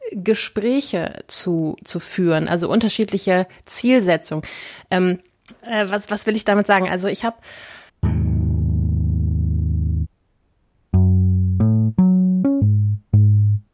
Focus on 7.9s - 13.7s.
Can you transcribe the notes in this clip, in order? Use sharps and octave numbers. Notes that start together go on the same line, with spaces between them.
D#2 G#2 B2 F#3
F#2
A2
F#3
C#4
G#2
G#2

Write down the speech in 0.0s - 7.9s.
Gespräche zu, zu führen, also unterschiedliche Zielsetzungen. Ähm, äh, was, was will ich damit sagen? Also ich habe